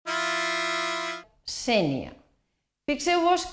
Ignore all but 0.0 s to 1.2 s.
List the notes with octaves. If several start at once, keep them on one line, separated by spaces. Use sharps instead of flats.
F3 E4 F4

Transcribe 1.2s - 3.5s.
sènia. Fixeu-vos